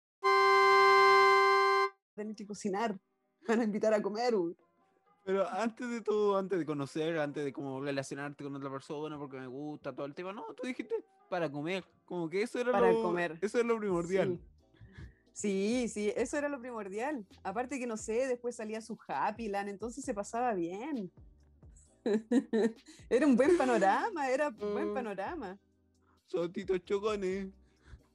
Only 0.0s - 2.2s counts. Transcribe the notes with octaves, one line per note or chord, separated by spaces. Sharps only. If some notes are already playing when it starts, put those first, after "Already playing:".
G4 C6